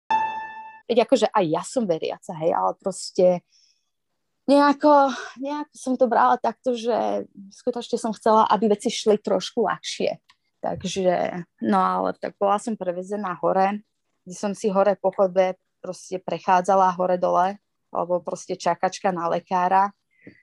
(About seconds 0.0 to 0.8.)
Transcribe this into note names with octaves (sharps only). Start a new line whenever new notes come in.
A5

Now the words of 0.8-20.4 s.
Veď akože aj ja som veriaca, hej, ale proste nejako, nejako som to brala takto, že skutočne som chcela, aby veci šli trošku ľahšie. Takže, no ale tak bola som prevezená hore, kde som si hore po chodbe proste prechádzala hore-dole alebo proste čakačka na lekára.